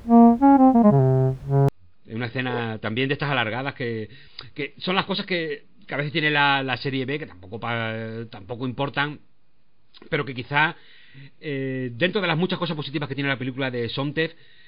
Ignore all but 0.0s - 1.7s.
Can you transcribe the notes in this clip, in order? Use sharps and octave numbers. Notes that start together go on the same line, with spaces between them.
A#3
C#4
C4
A#3
G#3
C#3
C3
C#3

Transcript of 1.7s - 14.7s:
Es una escena también de estas alargadas que, que son las cosas que, que a veces tiene la, la serie B, que tampoco, pa- tampoco importan, pero que quizá eh, dentro de las muchas cosas positivas que tiene la película de Sontag,